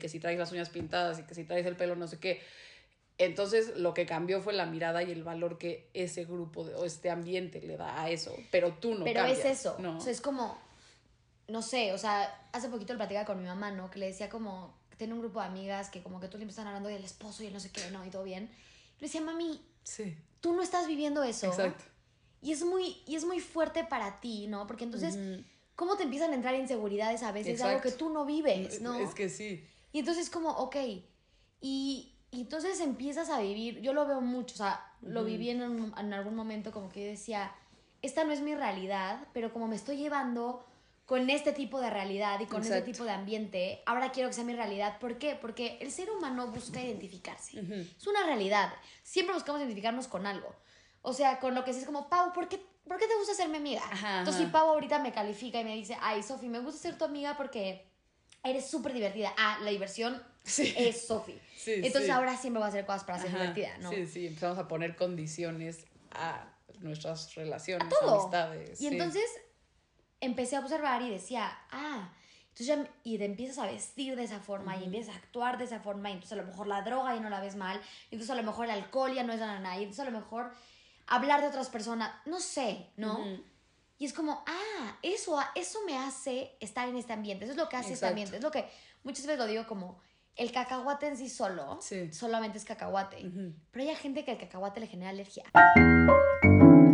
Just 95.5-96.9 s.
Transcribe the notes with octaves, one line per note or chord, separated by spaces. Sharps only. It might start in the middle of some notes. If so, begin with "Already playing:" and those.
F5 F#5 A5 F6 G6 A#6
E2 C7
C#5 D5 C6
G1 C#7
D3 E3 C4 C#4 E4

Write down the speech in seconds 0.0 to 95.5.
que si traes las uñas pintadas y que si traes el pelo no sé qué. Entonces lo que cambió fue la mirada y el valor que ese grupo de, o este ambiente le da a eso, pero tú no Pero cambias, es eso. ¿no? O sea, es como, no sé, o sea, hace poquito lo platicaba con mi mamá, ¿no? Que le decía como, tiene un grupo de amigas que como que el tiempo están hablando del esposo y el no sé qué, ¿no? Y todo bien. Le decía, mami, Sí, tú no estás viviendo eso. exacto. Y es muy, y es muy fuerte para ti, ¿no? Porque entonces. ¿cómo te empiezan a entrar inseguridades a veces de algo que Exacto. tú no vives, ¿no? Es que sí. Y entonces como, ok, y, y entonces empiezas a vivir, yo lo veo mucho, o sea, lo viví en, un- en algún momento como que yo decía, esta no es mi realidad, pero como me estoy llevando con este tipo de realidad y con este Exacto. tipo de ambiente, ahora quiero que sea mi realidad. ¿Por qué? Porque el ser humano busca identificarse. Es una realidad. Siempre buscamos identificarnos con algo. O sea, con lo que es como, Pau, ¿por qué, ¿por qué te gusta ser mi amiga? Ajá, Entonces, si Pau ahorita me califica y me dice, ay, Sofi, me gusta ser tu amiga porque eres súper divertida. Ah, la diversión Sí. es Sofi. Sí, Entonces sí. ahora siempre voy a hacer cosas para ser Ajá, divertida, ¿no? Sí, sí, empezamos a poner condiciones a nuestras relaciones, Todo. amistades. Y sí. entonces empecé a observar y decía, ah, entonces ya, y te empiezas a vestir de esa forma y empiezas a actuar de esa forma y entonces a lo mejor la droga y no la ves mal, y entonces a lo mejor el alcohol ya no es nada, y entonces a lo mejor hablar de otras personas, no sé, ¿no? Y es como, ah, eso, eso me hace estar en este ambiente, eso es lo que hace este ambiente, es lo que muchas veces lo digo como, el cacahuate en sí solo, Sí. solamente es cacahuate, pero hay gente que el cacahuate le genera alergia.